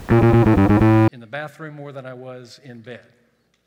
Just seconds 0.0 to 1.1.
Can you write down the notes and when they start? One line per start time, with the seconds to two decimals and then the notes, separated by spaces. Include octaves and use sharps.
0.11 A#2
0.22 A#2
0.33 A#2
0.46 A2
0.57 G2
0.69 G#2
0.81 A2